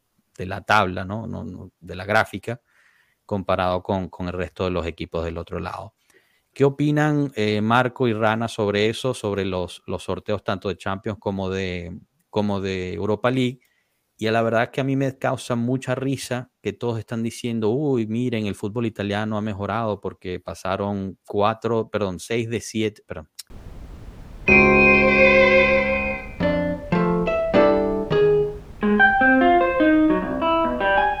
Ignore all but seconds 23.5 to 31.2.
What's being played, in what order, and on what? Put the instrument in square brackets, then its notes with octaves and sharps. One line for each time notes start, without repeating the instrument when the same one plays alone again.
[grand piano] C#2 [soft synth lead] F#4 [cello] C5 [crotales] D7 D#7
[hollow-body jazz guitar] F2 D4
F3 A3
E5
G3 D4 E4 A4
D#3 G#4
[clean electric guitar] G#3
G5
C4
F4
C5
D#4
F#3
C2
E4
B2
G3
G#5